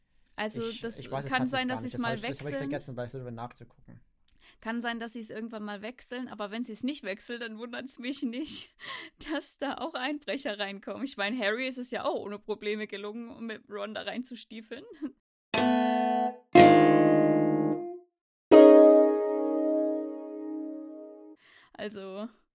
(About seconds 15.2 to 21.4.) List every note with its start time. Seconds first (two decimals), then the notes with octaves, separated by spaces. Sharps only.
15.54 A3 B3
16.55 D2 D#3 G#3 F4
18.51 C#4 D#4 G#4 A#4 C#5 D#5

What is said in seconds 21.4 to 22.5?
Also